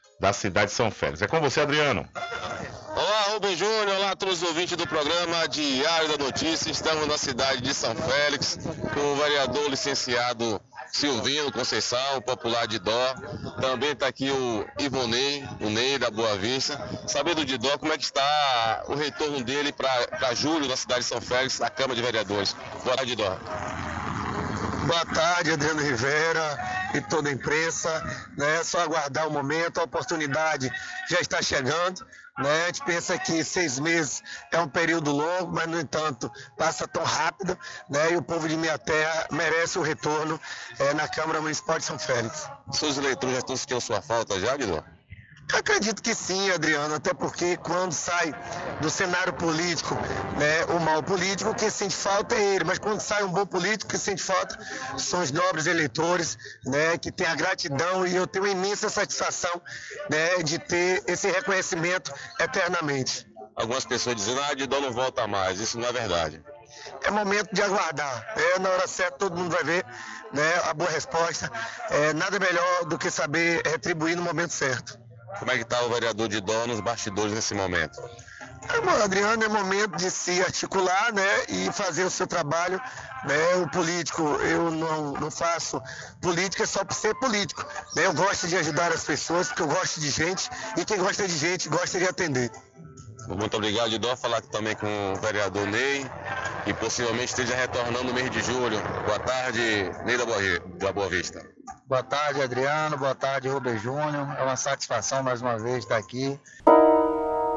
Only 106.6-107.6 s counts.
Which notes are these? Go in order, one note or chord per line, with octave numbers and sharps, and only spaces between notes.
D#4 E4 A#4 F#5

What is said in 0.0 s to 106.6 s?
da cidade de São Félix. É com você, Adriano. Olá, Rubem Júnior. Olá a todos os ouvintes do programa Diário da Notícia. Estamos na cidade de São Félix com o vereador licenciado Silvino Conceição, popular de Dó. Também está aqui o Ivonei, o Ney da Boa Vista. Sabendo de Dó, como é que está o retorno dele para julho na cidade de São Félix, na Câmara de Vereadores. Boa tarde, Dó. Boa tarde, Adriano Rivera e toda a imprensa. Né? Só aguardar o momento, a oportunidade já está chegando. Né? A gente pensa que seis meses é um período longo, mas, no entanto, passa tão rápido. Né? E o povo de minha terra merece o retorno é, na Câmara Municipal de São Félix. Seus eleitores já estão sentindo sua falta já, Guido? Acredito que sim, Adriano, até porque quando sai do cenário político né, o mal político, quem sente falta é ele, mas quando sai um bom político, quem sente falta são os nobres eleitores, né, que têm a gratidão e eu tenho imensa satisfação né, de ter esse reconhecimento eternamente. Algumas pessoas dizendo, ah, Didão não volta mais, isso não é verdade. é momento de aguardar. É, na hora certa todo mundo vai ver né, a boa resposta. É, nada melhor do que saber retribuir no momento certo. Como é que está o vereador de dó nos bastidores nesse momento? É, Adriano, é momento de se articular né, e fazer o seu trabalho. Né? O político, eu não, não faço política só por ser político. Né? Eu gosto de ajudar as pessoas, porque eu gosto de gente, e quem gosta de gente gosta de atender. Muito obrigado, Dó. Falar também com o vereador Ney, que possivelmente esteja retornando no mês de julho. Boa tarde, Ney da Boa, da Boa Vista. Boa tarde, Adriano. Boa tarde, Rubem Júnior. É uma satisfação mais uma vez estar aqui,